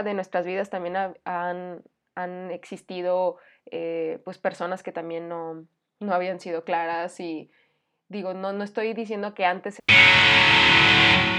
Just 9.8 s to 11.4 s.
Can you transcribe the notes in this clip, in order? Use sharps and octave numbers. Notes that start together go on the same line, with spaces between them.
A2 F#3